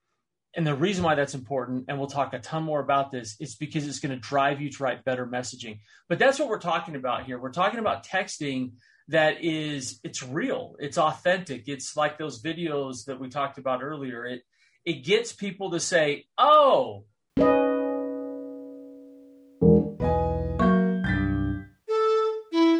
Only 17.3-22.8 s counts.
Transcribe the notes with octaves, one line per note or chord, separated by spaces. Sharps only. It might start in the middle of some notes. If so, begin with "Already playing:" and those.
C#4 B4 D#5
E1
B1 E2 B4 D#5 G#5
F#3 A#3 F#4 C#6 G6
C2 G2 G6 A6 B6
A4
E4